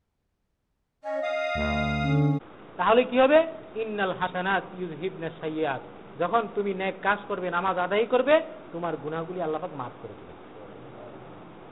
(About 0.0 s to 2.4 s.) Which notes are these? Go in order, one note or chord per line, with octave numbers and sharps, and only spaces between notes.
C#4 D#5
F5 D#6
D2
D3 C#4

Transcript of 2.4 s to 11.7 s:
তাহলে কি হবে? ইন্নাল হাসানাত ইউজহিবনা সাইয়াত যখন তুমি ন্যাক কাজ করবে, নামাজ আদায় করবে, তোমার গুণাগুলি আল্লাহাক মাফ করে দেবে